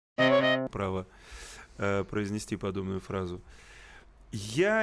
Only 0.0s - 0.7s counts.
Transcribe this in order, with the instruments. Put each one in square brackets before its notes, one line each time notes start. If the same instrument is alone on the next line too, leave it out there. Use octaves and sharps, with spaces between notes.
[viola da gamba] C3 [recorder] D#5
[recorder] C#5
D#5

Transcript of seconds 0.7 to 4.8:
право э, произнести подобную фразу. Я